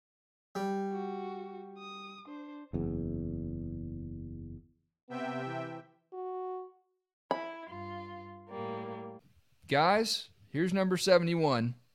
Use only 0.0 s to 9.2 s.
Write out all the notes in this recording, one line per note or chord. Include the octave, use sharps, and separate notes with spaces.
G3
F#4
D#6
D4 C5
F#1 E2
C3 B3 E5 G5
E3
F#4
E4 B5
G2 F4
A2 G3 A#3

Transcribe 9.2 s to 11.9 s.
guys, here's number seventy-one.